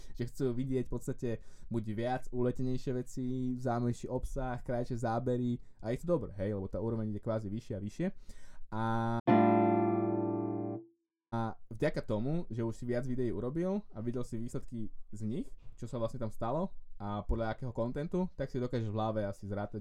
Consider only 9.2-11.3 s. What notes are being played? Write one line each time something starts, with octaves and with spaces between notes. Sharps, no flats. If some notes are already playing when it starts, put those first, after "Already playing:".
A2 G3 D4 F4